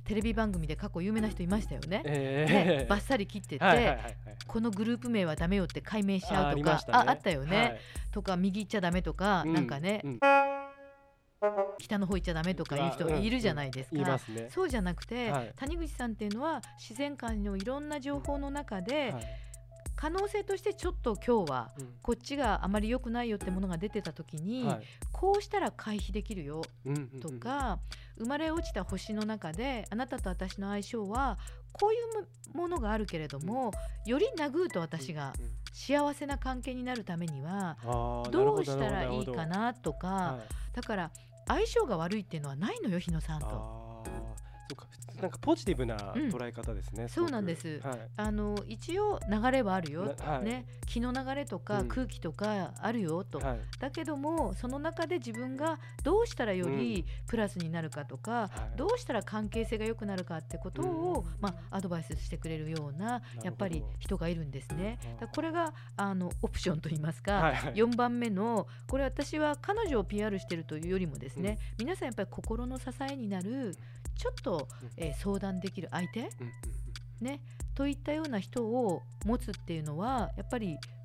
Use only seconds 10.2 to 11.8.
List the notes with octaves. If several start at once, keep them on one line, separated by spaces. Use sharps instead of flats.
C#4
G#3
G3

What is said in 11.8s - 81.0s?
北の方行っちゃダメとかいう人うんいるじゃないですか。そうじゃなくて、はい。谷口さんっていうのは自然界のいろんな情報の中で、はい可能性としてちょっと今日はうん。こっちがあまり良くないよってものが出てた時に、はい。こうしたら回避できるようんうんうんとか、生まれ落ちた星の中であなたと私の相性はこういうものがあるけれども、よりナグーと私がうんうん。幸せな関係になるためにはどうしたらいいかなとか、はい。だから相性が悪いっていうのはないのよ日野さんと。なんかポジティブなうん。捉え方ですね。そうなんです。はい。あの一応流れはあるよ、なはい。ね、気の流れとかうん。空気とかあるよと、はい。だけどもその中で自分がどうしたらよりプラスになるかとか、はい。どうしたら関係性が良くなるかってことを、うん。まあ、アドバイスしてくれるようなやっぱり人がいるんですね。だこれがあのオプションといいますか、はいはい。4番目のこれ私は彼女を PR してるというよりもですね、皆さんやっぱり心の支えになる ちょっと、相談できる相手、うんうんうん。ね、といったような人を持つっていうのはやっぱり